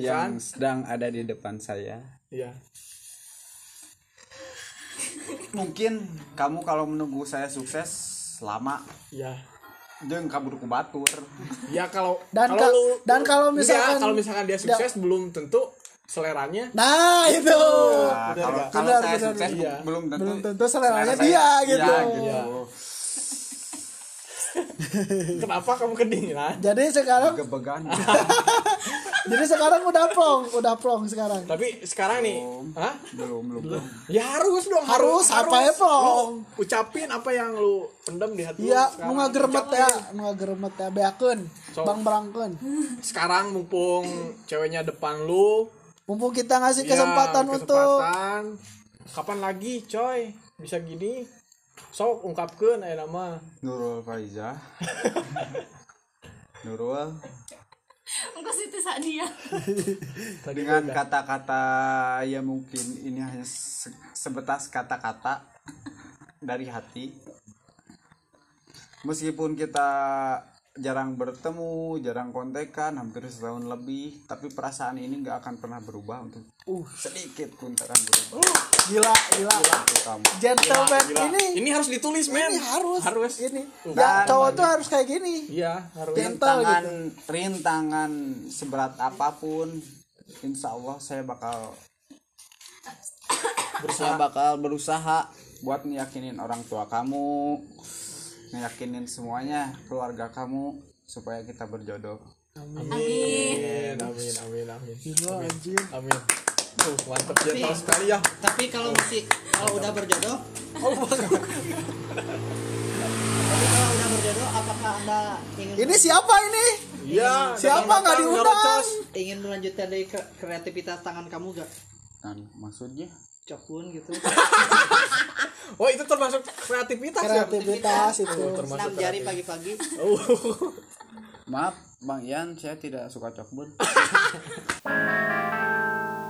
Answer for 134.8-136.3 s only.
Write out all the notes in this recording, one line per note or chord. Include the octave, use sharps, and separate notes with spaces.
A2 E3 G#3 C4 C#4
E4 F#4
F4 G4
G4 A4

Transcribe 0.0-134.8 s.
yang sedang ada di depan saya Iya. mungkin kamu kalau menunggu saya sukses lama Iya. Jangan kabur ke batur Ya kalau Dan kalau ka- lu dan kalau Enggak, misalkan- kalau misalkan dia sukses belum tentu seleranya Nah, itu. Nah, benar kalau kalau Benar, saya benar, sukses iya. belum tentu Belum tentu seleranya selera dia, saya- gitu. iya, kenapa kamu kedinginan? Jadi sekarang Gebegan. jadi sekarang udah plong, udah plong sekarang. Tapi sekarang nih, hah? belum belum belum Ya harus dong, Harus, apa ya, Plong? Lu Ucapin apa yang lu pendem di hati lu Iya, ngageremet Ucap ya, aja. nu ngageremet ya beakeun, So- Bang berangkeun. Sekarang mumpung ceweknya depan lu, Mumpung kita ngasih ya, kesempatan untuk kesempatan. Kapan lagi, coy? Bisa gini? Sok ungkapkeun aya nama. Nurul Faiza Nurul Engkau situ dia. dengan kata-kata ya mungkin ini hanya se- sebatas kata-kata dari hati meskipun kita jarang bertemu jarang kontekan hampir setahun lebih tapi perasaan ini nggak akan pernah berubah untuk Uh. sedikit pun tak akan berubah Gila, gila. untuk kamu Gentleman Gila. ini ini harus ditulis men ini harus harus ini. Dan- Ya, cowok tuh harus kayak gini. iya harus rintangan gitu. rintangan seberat apa pun insya Allah saya bakal saya bakal berusaha buat ngeyakinin orang tua kamu ngeyakinin semuanya keluarga kamu supaya kita berjodoh. Amin. Amin amin amin Gila anjir. amin. Tuh, mantep gentle sekali ya. Tapi kalau masih kalau udah berjodoh, oh tapi kalau udah berjodoh, apakah anda ingin Ini siapa ini? iya Siapa? nggak diundang? ingin melanjutkan dari kre- kreativitas tangan kamu gak? kan maksudnya Cokun gitu. oh itu termasuk kreativitas ya Kreativitas itu. termasuk Senam jari pagi-pagi. oh maaf Bang Ian saya tidak suka cokbun